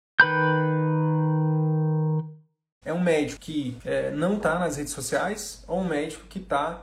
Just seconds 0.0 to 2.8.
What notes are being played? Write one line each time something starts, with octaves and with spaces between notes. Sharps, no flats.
D#3 B4 B5 G6